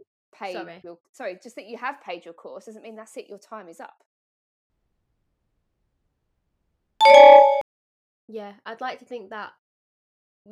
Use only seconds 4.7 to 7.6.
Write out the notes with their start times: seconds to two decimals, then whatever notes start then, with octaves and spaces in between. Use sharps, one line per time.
7.01 A5
7.05 C#5
7.10 D5
7.14 G#5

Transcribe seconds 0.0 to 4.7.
paid Sorry. your sorry just that you have paid your course doesn't mean that's it your time is up